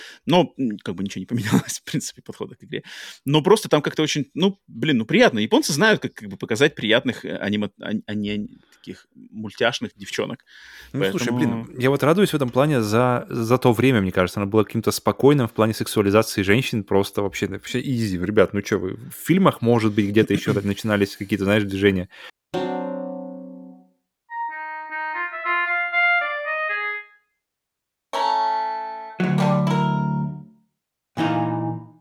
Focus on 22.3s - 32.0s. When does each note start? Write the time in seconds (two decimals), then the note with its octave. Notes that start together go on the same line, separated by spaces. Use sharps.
22.54 F#3 C4 D4
24.31 A#5
24.50 D#4
24.91 D#4
25.15 F4
25.32 E5
25.45 F4
25.66 F5
25.93 F5
26.21 D5
26.46 D#5
26.69 G#4
28.13 A3 C#4 A#5
29.20 D2 F#3
29.38 D3 G3 A#3
29.67 E4 A#4
31.17 A#2 E3 D#4 F5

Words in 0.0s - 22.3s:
Но как бы ничего не поменялось, в принципе, подхода к игре. Но просто там как-то очень, ну, блин, ну, приятно. Японцы знают, как, как бы показать приятных э, аниме, а, а не таких мультяшных девчонок. Ну, Поэтому... слушай, блин, я вот радуюсь в этом плане за, за то время, мне кажется. Оно было каким-то спокойным в плане сексуализации женщин, просто вообще, вообще изи. Ребят, ну что вы, в фильмах, может быть, где-то еще начинались какие-то, знаешь, движения,